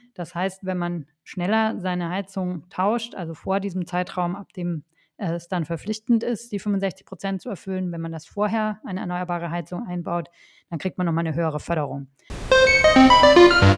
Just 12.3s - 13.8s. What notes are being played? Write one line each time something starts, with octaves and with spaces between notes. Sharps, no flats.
C5
C#7
D#5
C4
B5
D5
F4
F6
G2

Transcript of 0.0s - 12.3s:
Das heißt, wenn man schneller seine Heizung tauscht, also vor diesem Zeitraum, ab dem es dann verpflichtend ist, die 65 Prozent zu erfüllen, wenn man das vorher eine erneuerbare Heizung einbaut, dann kriegt man nochmal eine höhere Förderung.